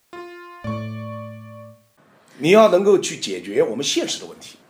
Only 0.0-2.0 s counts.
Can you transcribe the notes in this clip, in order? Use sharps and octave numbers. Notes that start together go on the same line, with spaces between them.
F4
A2 D5 C#6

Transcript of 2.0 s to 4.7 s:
你要能够去解决我们现实的问题。